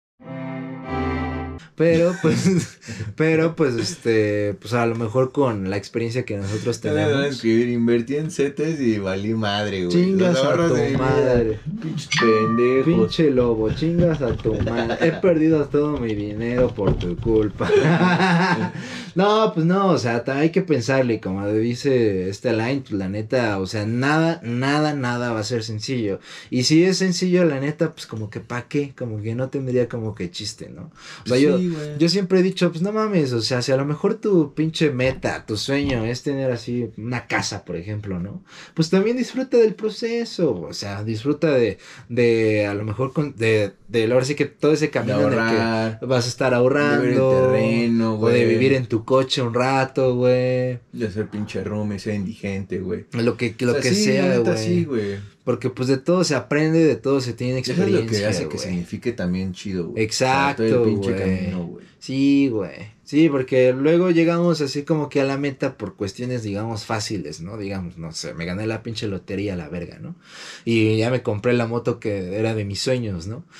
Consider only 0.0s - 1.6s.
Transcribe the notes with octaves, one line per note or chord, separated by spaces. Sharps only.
C3 E3 C4
E2 D3 C4 E4 G4